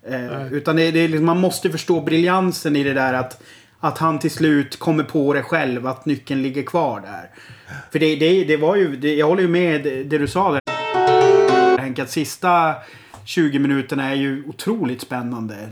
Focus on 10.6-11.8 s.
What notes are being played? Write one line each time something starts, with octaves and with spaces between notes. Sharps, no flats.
D#4 A4
F#4
A3
G4
C4 F#4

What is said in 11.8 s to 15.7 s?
Henke, att sista 20 minuterna är ju otroligt spännande.